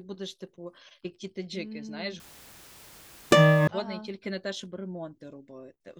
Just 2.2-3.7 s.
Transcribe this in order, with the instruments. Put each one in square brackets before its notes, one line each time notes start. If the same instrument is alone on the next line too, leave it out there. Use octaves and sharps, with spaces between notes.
[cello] D#3 [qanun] D5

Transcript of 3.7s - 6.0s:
годний ага. тільки на те, щоб ремонти робити.